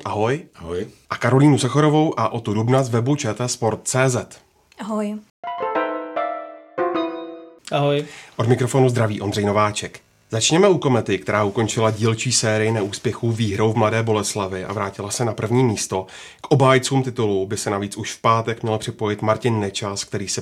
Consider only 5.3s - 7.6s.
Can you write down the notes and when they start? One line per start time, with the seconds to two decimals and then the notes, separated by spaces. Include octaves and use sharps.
5.44 F5 B5
5.58 A4 C5 C6
5.75 D#4 B4 C5 E5 G5 A#5
6.16 D5 E5 F5 D6
6.78 F4 F#4 C5
6.95 E4 B4 D#6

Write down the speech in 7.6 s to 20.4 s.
Ahoj. Od mikrofonu zdraví Ondřej Nováček. Začněme u Komety, která ukončila dílčí sérii neúspěchů výhrou v Mladé Boleslavi a vrátila se na první místo. K obhájcům titulu by se navíc už v pátek měl připojit Martin Nečas, který se